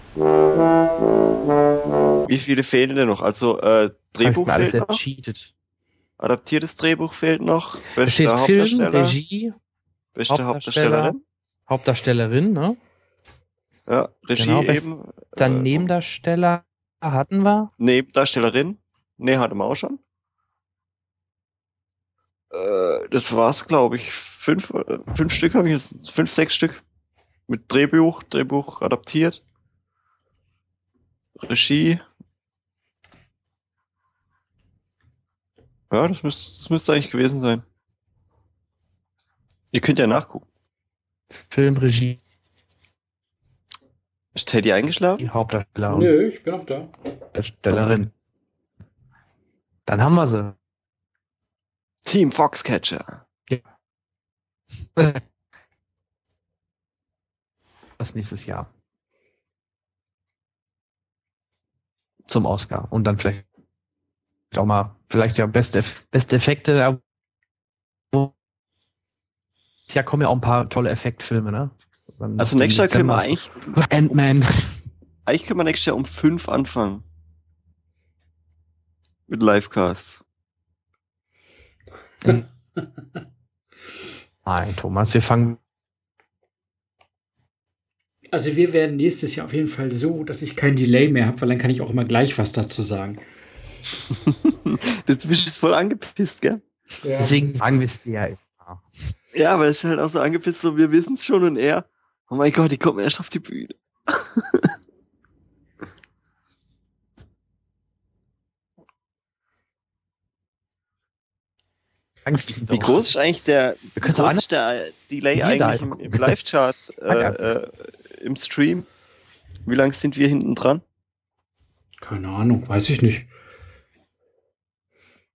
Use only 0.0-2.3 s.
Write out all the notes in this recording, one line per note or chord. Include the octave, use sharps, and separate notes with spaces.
D#2
E3
A1
D3
D2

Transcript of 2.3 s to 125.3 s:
Wie viele fehlen denn noch? Also, äh, Drehbuch Hab fehlt noch. ercheatet. Adaptiertes Drehbuch fehlt noch. Es Beste steht Film, Hauptdarsteller. Regie, beste Hauptdarsteller. Hauptdarstellerin. Hauptdarstellerin, ne? Ja, Regie Genau, eben. Dann äh, Nebendarsteller hatten wir. Nebendarstellerin. Nee, hatten wir auch schon. Äh, das war's, glaube ich. Fünf, äh, fünf Stück habe ich jetzt. Fünf, sechs Stück. Mit Drehbuch, Drehbuch adaptiert. Regie. Ja, das müsste, das müsste eigentlich gewesen sein. Ihr könnt ja nachgucken. Film, Regie, Ist Teddy eingeschlafen? die Hauptdarstellerin. Nö, ich bin auch da. Darstellerin. Dann haben wir sie. Team Foxcatcher. Das nächstes Jahr. Zum Oscar. Und dann vielleicht auch mal, vielleicht ja beste, beste Effekte. Ja, kommen ja auch ein paar tolle Effektfilme, ne? Dann Also nächstes Jahr können wir eigentlich, ist- Ant-Man. eigentlich können wir nächstes Jahr um fünf anfangen. Mit Livecasts. Nein, Thomas, wir fangen. Also wir werden nächstes Jahr auf jeden Fall so, dass ich kein Delay mehr habe, weil dann kann ich auch immer gleich was dazu sagen. Jetzt bist du voll angepisst, gell? Deswegen sagen wir es dir ja. immer. Ja, aber es ist halt auch so angepisst, so wir wissen es schon und er, oh mein Gott, die kommen erst auf die Bühne. Wie groß ist eigentlich der, groß ist der Delay eigentlich im, im Live-Chart, äh, äh, im Stream? Wie lang sind wir hinten dran? Keine Ahnung, weiß ich nicht.